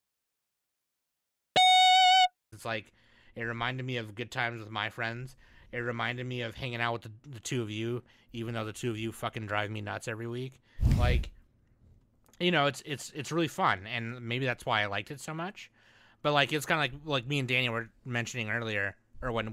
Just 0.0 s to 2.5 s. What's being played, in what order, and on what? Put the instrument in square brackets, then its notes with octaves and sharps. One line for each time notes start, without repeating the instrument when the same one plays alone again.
[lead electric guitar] F#5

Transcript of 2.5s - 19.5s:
It's like it reminded me of good times with my friends. It reminded me of hanging out with the, the two of you even though the two of you fucking drive me nuts every week. Like you know it's it's it's really fun and maybe that's why i liked it so much. But like it's kind of like like me and Danny were mentioning earlier, or when